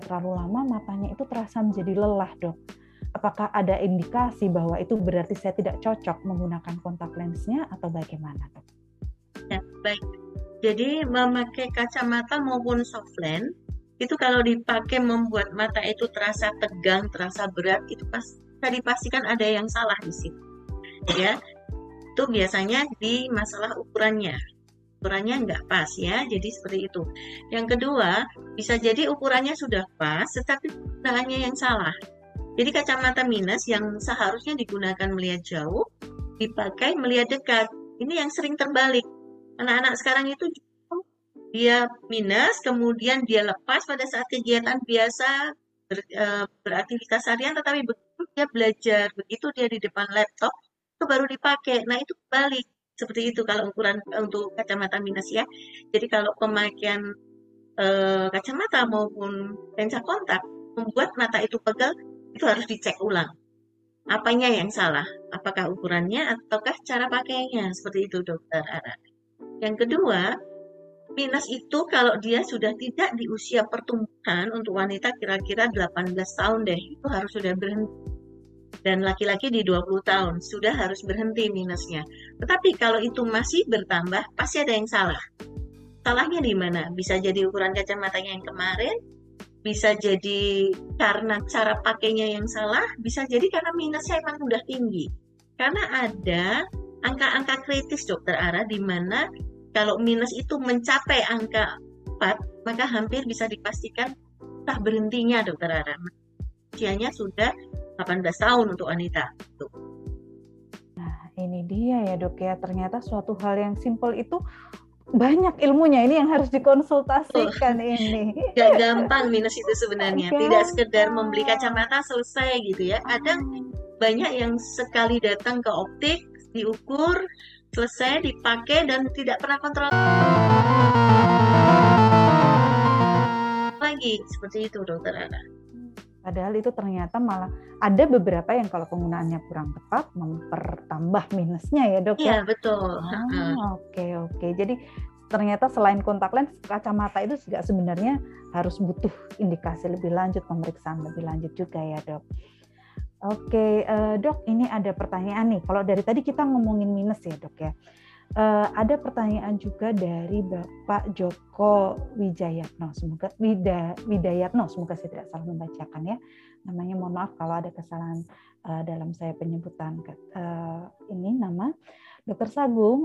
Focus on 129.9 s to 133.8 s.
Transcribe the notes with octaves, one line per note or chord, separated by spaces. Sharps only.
A#2 F#4
F3
E3 C4
A2
B2 A3
B2 A#3
C4
A#2 B3
A#2 A#3
A2 A3
A#3
F3
A#3
A2
E3
F3 B3
A2 A#3
A2 A3
E3 A3
D#3 A#3
C3 A3
B2 A#3
B2
A#2 C4
F3 A#3
B2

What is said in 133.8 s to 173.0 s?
lagi. Seperti itu dokter Ana. Padahal itu ternyata malah ada beberapa yang kalau penggunaannya kurang tepat mempertambah minusnya ya dok ya. Iya betul. Ah, oke oke. Jadi ternyata selain kontak lens kacamata itu juga sebenarnya harus butuh indikasi lebih lanjut pemeriksaan lebih lanjut juga ya dok. Oke uh, dok ini ada pertanyaan nih kalau dari tadi kita ngomongin minus ya dok ya. Uh, ada pertanyaan juga dari Bapak Joko Wijayatno. Semoga Wida, Widayatno, semoga saya tidak salah membacakan ya. Namanya mohon maaf kalau ada kesalahan uh, dalam saya penyebutan uh, ini nama. Dokter Sagung,